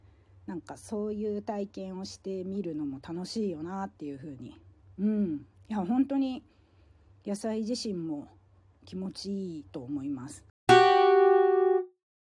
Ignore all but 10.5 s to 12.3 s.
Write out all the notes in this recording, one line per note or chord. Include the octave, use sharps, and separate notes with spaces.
F#4 G4